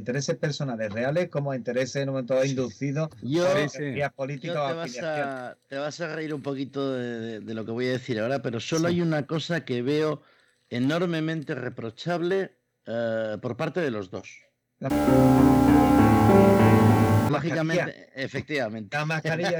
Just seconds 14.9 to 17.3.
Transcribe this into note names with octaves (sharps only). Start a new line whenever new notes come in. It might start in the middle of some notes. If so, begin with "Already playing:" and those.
Already playing: D2 D4
C3
D2
D2
A2
G3
A2
A2